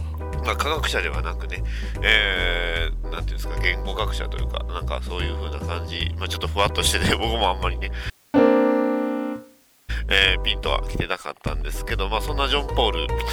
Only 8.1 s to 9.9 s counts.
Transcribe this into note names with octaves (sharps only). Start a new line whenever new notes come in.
A#3 C4 D4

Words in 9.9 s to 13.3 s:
えー、ピンとは来てなかったんですけど、まあ、そんなジョン・ポール、